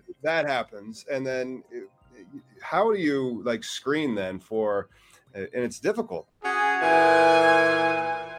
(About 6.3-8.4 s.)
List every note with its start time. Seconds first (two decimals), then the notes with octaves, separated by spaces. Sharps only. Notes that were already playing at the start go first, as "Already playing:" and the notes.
6.44 C#4 F#4 G#4
6.80 A#2 E3 G#5